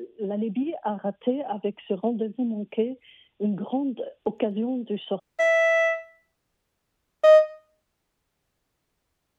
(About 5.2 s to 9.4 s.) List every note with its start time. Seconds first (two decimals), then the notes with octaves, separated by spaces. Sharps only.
5.39 E5
7.24 D#5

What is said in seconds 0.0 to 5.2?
la Libye a raté avec ce rendez-vous manqué une grande occasion de